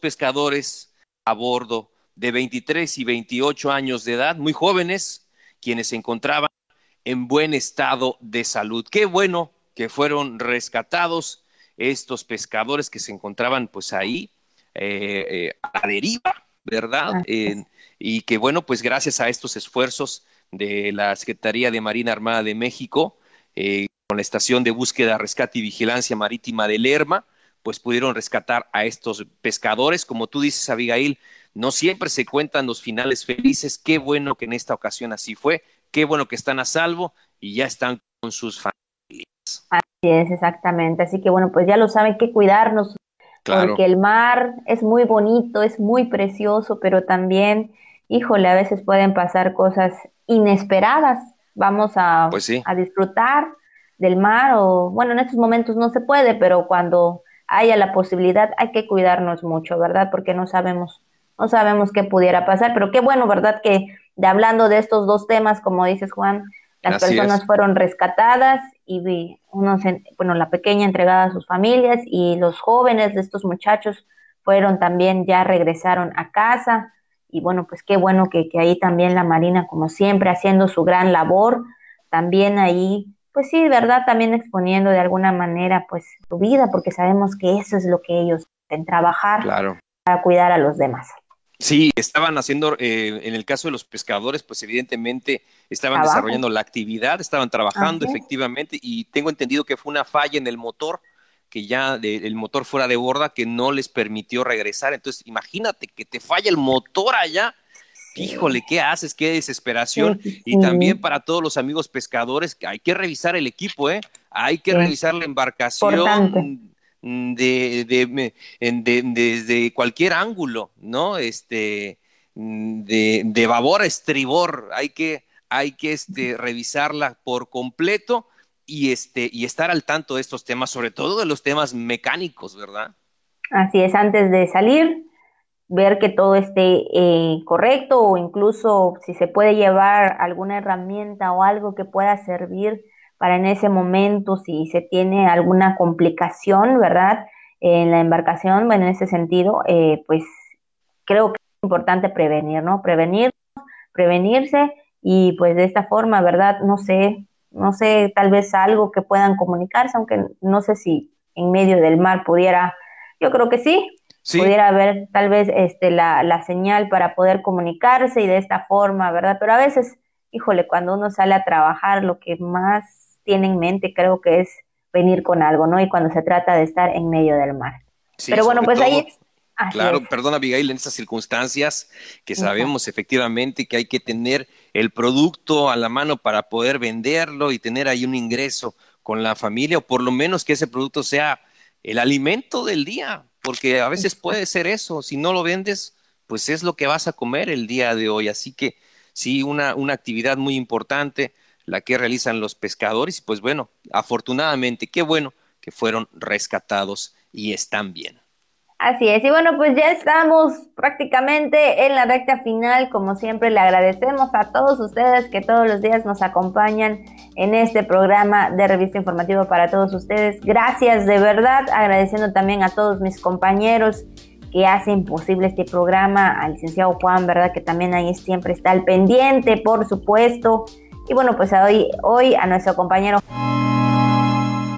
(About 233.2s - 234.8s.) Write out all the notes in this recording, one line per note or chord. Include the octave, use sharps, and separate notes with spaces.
B2 G#3 D4 G#5 C6 E6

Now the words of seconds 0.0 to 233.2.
pescadores a bordo de 23 y 28 años de edad, muy jóvenes, quienes se encontraban en buen estado de salud. Qué bueno que fueron rescatados estos pescadores que se encontraban pues ahí eh, eh, a deriva, ¿verdad? y que bueno, pues gracias a estos esfuerzos de la Secretaría de Marina Armada de México, eh, con la Estación de Búsqueda, Rescate y Vigilancia Marítima de Lerma, pues pudieron rescatar a estos pescadores. Como tú dices, Abigail, no siempre se cuentan los finales felices. Qué bueno que en esta ocasión así fue. Qué bueno que están a salvo y ya están con sus familias. Así es, exactamente. Así que bueno, pues ya lo saben, que cuidarnos. Porque el mar es muy bonito, es muy precioso, pero también, híjole, a veces pueden pasar cosas inesperadas. Vamos a, pues a disfrutar del mar o, bueno, en estos momentos no se puede, pero cuando haya la posibilidad hay que cuidarnos mucho, ¿verdad? Porque no sabemos, no sabemos qué pudiera pasar, pero qué bueno, ¿verdad? Que de hablando de estos dos temas, como dices Juan, las personas fueron rescatadas y unos, bueno, la pequeña entregada a sus familias y los jóvenes de estos muchachos fueron también, ya regresaron a casa y bueno, pues qué bueno que, que, ahí también la Marina, como siempre, haciendo su gran labor, también ahí, pues sí, ¿verdad? También exponiendo de alguna manera, pues, su vida, porque sabemos que eso es lo que ellos en trabajar para cuidar a los demás. Sí, estaban haciendo, eh, en el caso de los pescadores, pues evidentemente estaban desarrollando la actividad, estaban trabajando efectivamente y tengo entendido que fue una falla en el motor que ya el motor fuera de borda que no les permitió regresar. Entonces, imagínate que te falla el motor allá. Híjole, ¿qué haces? Qué desesperación. Y también para todos los amigos pescadores, hay que revisar el equipo, ¿eh? Hay que revisar la embarcación de, de, desde cualquier ángulo, ¿no? Este, de, de babor a estribor. Hay que, hay que este, revisarla por completo y, este, y estar al tanto de estos temas, sobre todo de los temas mecánicos, ¿verdad? Así es, antes de salir, ver que todo esté eh, correcto o incluso si se puede llevar alguna herramienta o algo que pueda servir para en ese momento, si se tiene alguna complicación, ¿verdad? En la embarcación, bueno, en ese sentido, eh, pues creo que es importante prevenir, ¿no? Prevenir, prevenirse y pues de esta forma, ¿verdad? No sé, no sé, tal vez algo que puedan comunicarse, aunque no sé si en medio del mar pudiera, yo creo que sí, pudiera haber tal vez este, la, la señal para poder comunicarse y de esta forma, ¿verdad? Pero a veces, híjole, cuando uno sale a trabajar, lo que más tiene en mente creo que es venir con algo, ¿no? Y cuando se trata de estar en medio del mar. Pero bueno, pues ahí claro, perdona Abigail, en estas circunstancias que sabemos efectivamente que hay que tener el producto a la mano para poder venderlo y tener ahí un ingreso con la familia o por lo menos que ese producto sea el alimento del día, porque a veces puede ser eso, si no lo vendes, pues es lo que vas a comer el día de hoy, así que sí, una, una actividad muy importante la que realizan los pescadores y pues bueno, afortunadamente, qué bueno que fueron rescatados y están bien. Así es, y bueno, pues ya estamos prácticamente en la recta final. Como siempre, le agradecemos a todos ustedes que todos los días nos acompañan en este programa de revista informativo para todos ustedes. Gracias de verdad, agradeciendo también a todos mis compañeros que hacen posible este programa, al licenciado Juan, ¿verdad? Que también ahí siempre está al pendiente, por supuesto. Y bueno, pues hoy, hoy a nuestro compañero